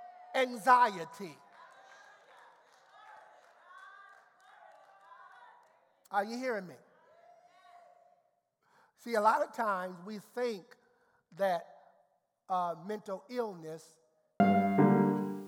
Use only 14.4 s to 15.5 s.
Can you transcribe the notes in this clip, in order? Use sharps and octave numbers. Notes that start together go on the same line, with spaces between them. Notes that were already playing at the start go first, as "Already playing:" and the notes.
Already playing: G2 F5
D3 G3 A#3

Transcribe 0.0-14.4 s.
anxiety. Are you hearing me? See, a lot of times we think that uh, mental illness